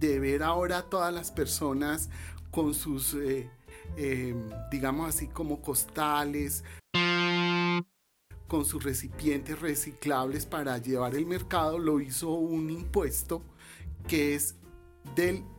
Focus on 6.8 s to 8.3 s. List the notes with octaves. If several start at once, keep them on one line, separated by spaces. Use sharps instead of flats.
F3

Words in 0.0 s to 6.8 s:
ver ahora a todas las personas con sus, eh, eh, digamos así, como costales,